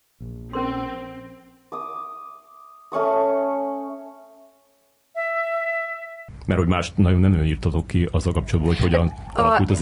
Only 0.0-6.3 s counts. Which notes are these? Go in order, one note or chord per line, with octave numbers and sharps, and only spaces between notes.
A#1
C4 C#4 A#4 C6
D6 D#6
A3 C#4 C#6 D#6
E5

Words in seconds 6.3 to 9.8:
mert hogy más nagyon nem nagyon írtatok ki azzal kapcsolatban, hogy hogyan a, alakult az